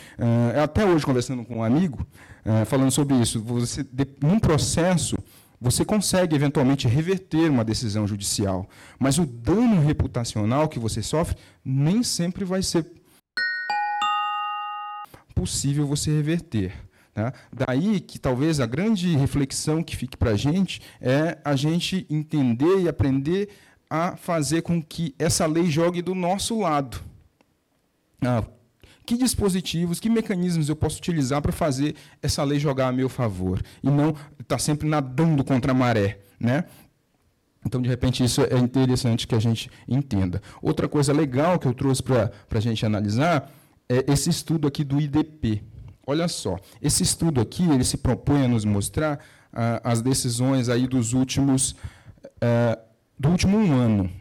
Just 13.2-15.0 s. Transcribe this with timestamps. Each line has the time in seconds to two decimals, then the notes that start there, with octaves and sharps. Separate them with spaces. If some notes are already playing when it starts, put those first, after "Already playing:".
13.37 F#6 A#6
13.70 G#5
14.02 D#6 F7